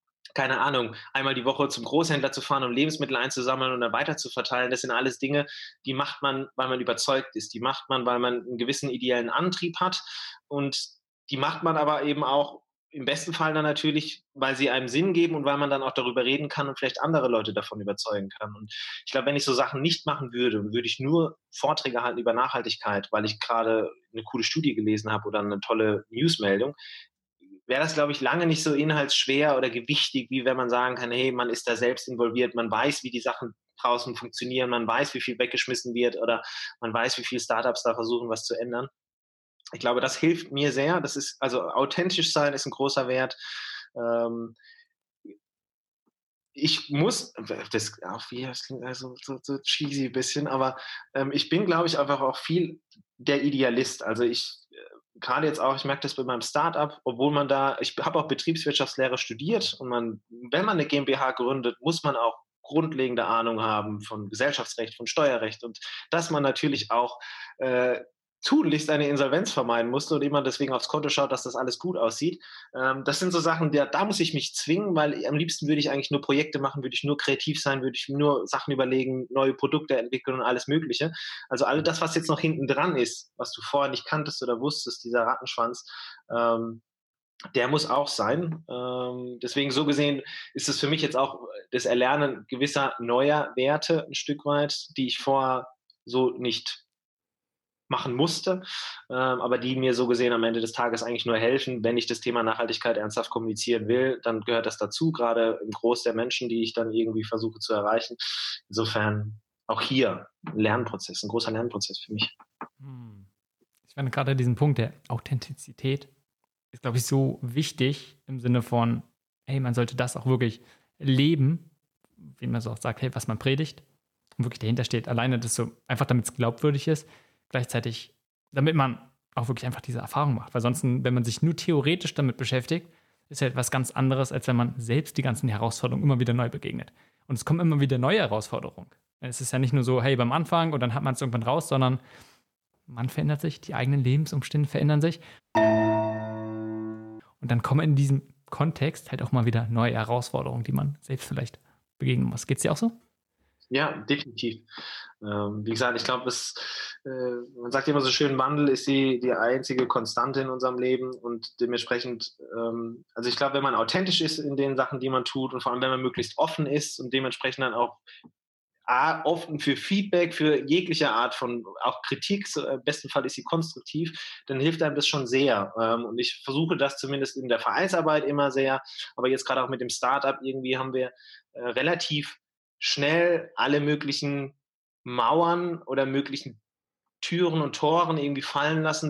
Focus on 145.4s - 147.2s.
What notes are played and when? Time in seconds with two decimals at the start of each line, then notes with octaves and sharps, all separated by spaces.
145.55 A2 E5 A5 A#5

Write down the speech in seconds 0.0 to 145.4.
keine Ahnung, einmal die Woche zum Großhändler zu fahren, um Lebensmittel einzusammeln und dann weiter zu verteilen. Das sind alles Dinge, die macht man, weil man überzeugt ist. Die macht man, weil man einen gewissen ideellen Antrieb hat. Und die macht man aber eben auch im besten Fall dann natürlich, weil sie einem Sinn geben und weil man dann auch darüber reden kann und vielleicht andere Leute davon überzeugen kann. Und ich glaube, wenn ich so Sachen nicht machen würde, würde ich nur Vorträge halten über Nachhaltigkeit, weil ich gerade eine coole Studie gelesen habe oder eine tolle Newsmeldung, wäre das, glaube ich, lange nicht so inhaltsschwer oder gewichtig, wie wenn man sagen kann, hey, man ist da selbst involviert, man weiß, wie die Sachen draußen funktionieren, man weiß, wie viel weggeschmissen wird oder man weiß, wie viele Startups da versuchen, was zu ändern ich glaube, das hilft mir sehr. Das ist, also authentisch sein ist ein großer Wert. Ähm, ich muss, das, auch wie, das klingt also so, so cheesy bisschen, aber ähm, ich bin, glaube ich, einfach auch viel der Idealist. Also ich, äh, gerade jetzt auch, ich merke das bei meinem Startup, obwohl man da, ich habe auch Betriebswirtschaftslehre studiert und man, wenn man eine GmbH gründet, muss man auch grundlegende Ahnung haben von Gesellschaftsrecht, von Steuerrecht und dass man natürlich auch äh, tunlichst eine Insolvenz vermeiden musste und immer deswegen aufs Konto schaut, dass das alles gut aussieht. Ähm, das sind so Sachen, der, da muss ich mich zwingen, weil am liebsten würde ich eigentlich nur Projekte machen, würde ich nur kreativ sein, würde ich nur Sachen überlegen, neue Produkte entwickeln und alles Mögliche. Also all das, was jetzt noch hinten dran ist, was du vorher nicht kanntest oder wusstest, dieser Rattenschwanz, ähm, der muss auch sein. Ähm, deswegen so gesehen ist es für mich jetzt auch das Erlernen gewisser neuer Werte ein Stück weit, die ich vorher so nicht machen musste, ähm, aber die mir so gesehen am Ende des Tages eigentlich nur helfen, wenn ich das Thema Nachhaltigkeit ernsthaft kommunizieren will, dann gehört das dazu, gerade im Groß der Menschen, die ich dann irgendwie versuche zu erreichen. Insofern auch hier ein Lernprozess, ein großer Lernprozess für mich. Hm. Ich finde gerade diesen Punkt der Authentizität ist, glaube ich, so wichtig im Sinne von, hey, man sollte das auch wirklich leben, wie man so auch sagt, hey, was man predigt und wirklich dahinter steht. Alleine das so, einfach damit es glaubwürdig ist, gleichzeitig, damit man auch wirklich einfach diese Erfahrung macht. Weil sonst, wenn man sich nur theoretisch damit beschäftigt, ist ja etwas ganz anderes, als wenn man selbst die ganzen Herausforderungen immer wieder neu begegnet. Und es kommen immer wieder neue Herausforderungen. Es ist ja nicht nur so, hey, beim Anfang und dann hat man es irgendwann raus, sondern man verändert sich, die eigenen Lebensumstände verändern sich